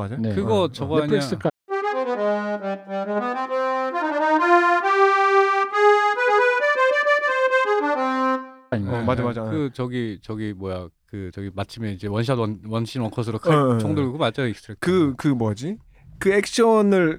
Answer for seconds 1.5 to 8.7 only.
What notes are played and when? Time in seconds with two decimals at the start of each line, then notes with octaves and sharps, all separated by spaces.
1.70 G4
1.82 G#4
1.93 C4
2.04 B3
2.15 G#3
2.60 G3
2.87 G3
3.05 G#3
3.19 B3
3.34 C4
3.49 C4
3.93 F4
4.01 D#4
4.10 D4
4.19 D#4
4.39 F4
4.83 G4
5.72 G#4
6.17 B4
6.27 G#4
6.38 B4
6.61 D5
6.76 C5
6.91 D5
7.06 D5
7.22 D5
7.28 C5
7.50 C5
7.65 G#4
7.80 D4
7.95 C4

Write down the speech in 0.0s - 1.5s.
맞아요? 네. 그거 어, 저거 아니야? 넷플릭스 거